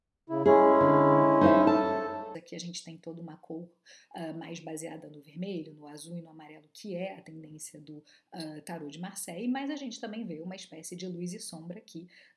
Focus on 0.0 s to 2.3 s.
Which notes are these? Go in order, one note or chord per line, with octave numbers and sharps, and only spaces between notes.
C#3 E4
G#3 C#4 E4 G#4
D3
D#4 C5 E5
A4 A5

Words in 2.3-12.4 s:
Aqui a gente tem toda uma cor uh, mais baseada no vermelho, no azul e no amarelo, que é a tendência do Tarot de Marseille, mas a gente também vê uma espécie de luz e sombra aqui